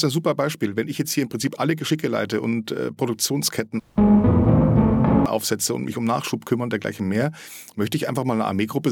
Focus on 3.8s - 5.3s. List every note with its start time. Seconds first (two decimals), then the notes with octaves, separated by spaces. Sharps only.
3.98 F#1 G#3
4.24 F2 A2 B3
4.45 C2 A#2 D#3 C4
4.76 G1 A3
4.92 C3
5.07 D2 F3 A3 C#4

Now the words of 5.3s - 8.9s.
aufsetze und mich um Nachschub kümmere und dergleichen mehr, möchte ich einfach mal einer Armeegruppe